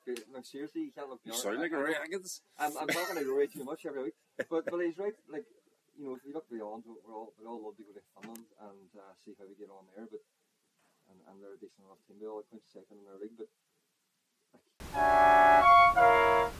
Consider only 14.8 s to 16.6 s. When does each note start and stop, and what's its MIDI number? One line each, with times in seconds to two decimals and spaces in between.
14.94 15.57 55
14.94 15.57 61
14.94 15.57 62
14.94 15.57 66
14.94 15.57 76
14.94 15.57 80
15.61 15.86 77
15.61 15.86 85
15.96 16.43 64
15.96 16.43 70
15.96 16.43 73
15.96 16.43 77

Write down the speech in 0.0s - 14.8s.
No, seriously, you can't look. You beyond sound like Roy Higgins. I'm, I'm talking to Roy too much every week, but but he's right. Like you know, if we look beyond, we're all we'd all love to go to Finland and uh, see how we get on there, but and, and they're a decent enough team. They all count second in their league, but like